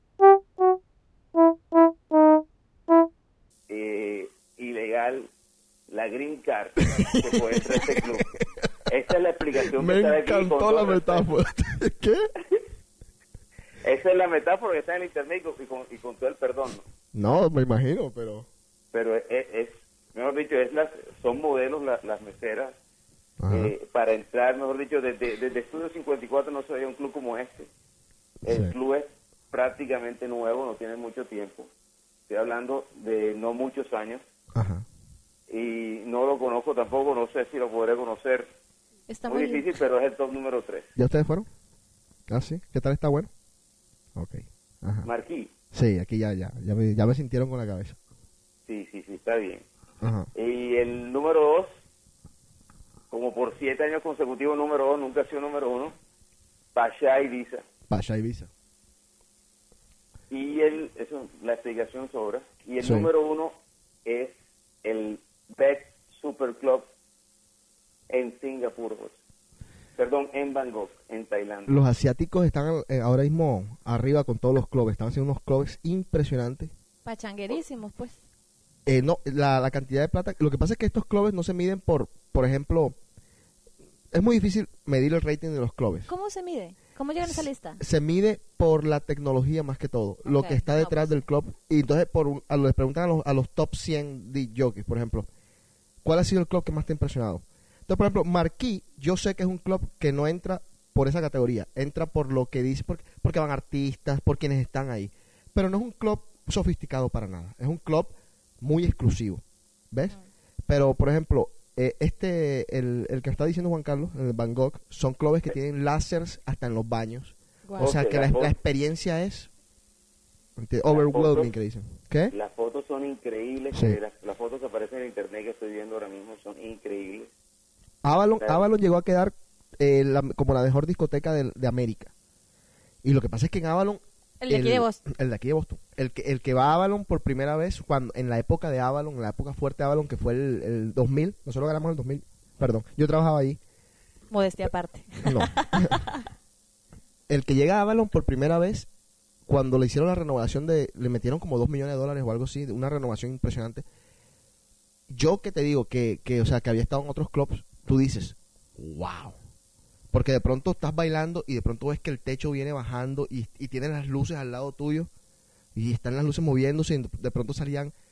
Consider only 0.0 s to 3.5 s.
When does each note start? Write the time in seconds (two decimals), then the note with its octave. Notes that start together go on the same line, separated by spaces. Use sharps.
0.21 G4
0.60 F#4
1.37 E4
1.74 E4
2.12 D#4
2.90 E4